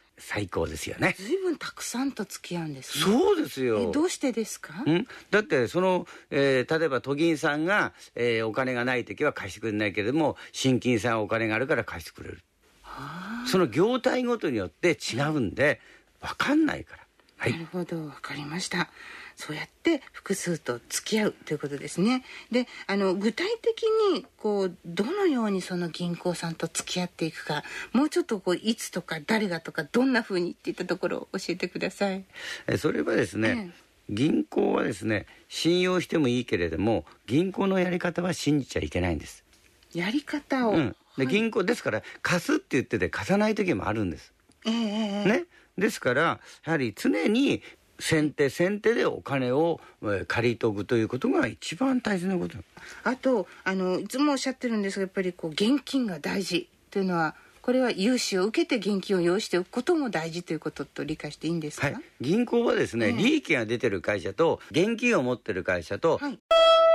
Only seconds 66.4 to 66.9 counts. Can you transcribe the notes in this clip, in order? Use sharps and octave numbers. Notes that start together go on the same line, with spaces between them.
E5